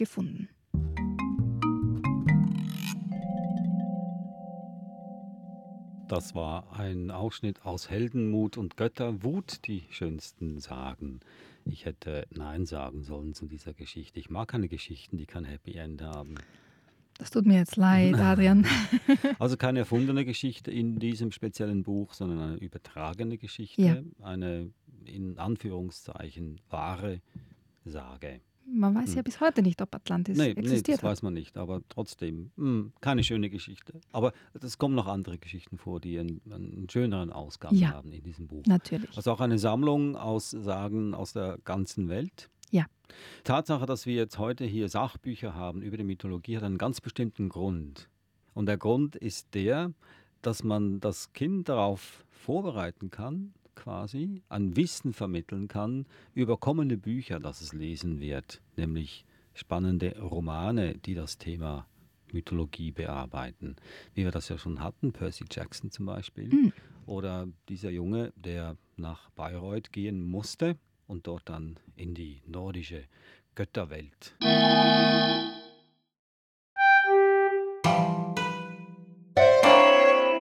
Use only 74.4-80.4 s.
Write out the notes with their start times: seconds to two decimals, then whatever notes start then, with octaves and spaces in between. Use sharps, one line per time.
74.42 D#3 A3 B3 E4 G5 G#5
76.77 G5
77.07 G4
77.84 E3 F3 G3
78.37 B4
79.37 C5 D5 E5 F#5
79.63 A#3 C4 D4 E4 C#5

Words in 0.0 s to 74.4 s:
gefunden. Das war ein Ausschnitt aus Heldenmut und Götterwut, die schönsten Sagen. Ich hätte Nein sagen sollen zu dieser Geschichte. Ich mag keine Geschichten, die kein Happy End haben. Das tut mir jetzt leid, Adrian. also keine erfundene Geschichte in diesem speziellen Buch, sondern eine übertragene Geschichte, ja. eine in Anführungszeichen wahre Sage. Man weiß hm. ja bis heute nicht, ob Atlantis nee, existiert. Nee, das hat. weiß man nicht, aber trotzdem, mh, hm, keine schöne Geschichte. Aber es kommen noch andere Geschichten vor, die einen, einen schöneren Ausgang ja, haben in diesem Buch. Natürlich. Also auch eine Sammlung aus Sagen aus der ganzen Welt. Ja. Tatsache, dass wir jetzt heute hier Sachbücher haben über die Mythologie, hat einen ganz bestimmten Grund. Und der Grund ist der, dass man das Kind darauf vorbereiten kann, quasi, an Wissen vermitteln kann über kommende Bücher, das es lesen wird, nämlich spannende Romane, die das Thema Mythologie bearbeiten. Wie wir das ja schon hatten, Percy Jackson zum Beispiel. Mhm. Oder dieser Junge, der nach Bayreuth gehen musste und dort dann in die nordische Götterwelt